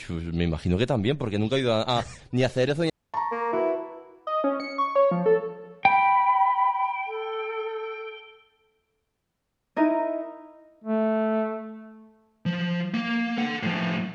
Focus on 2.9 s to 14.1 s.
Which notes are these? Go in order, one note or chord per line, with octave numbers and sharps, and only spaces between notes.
A5 A#5 C#6
A#3
E4 F#4 B4
D#5
C#4
C#7
C#6
C#5
F3
A4
G5 B5
A4
D#4 E4 A#4 D#5
A3
F3
A#3
A4 F#5
A2 F3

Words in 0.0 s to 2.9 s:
Pues me imagino que también, porque nunca he ido a, a- ni a Cerezo ni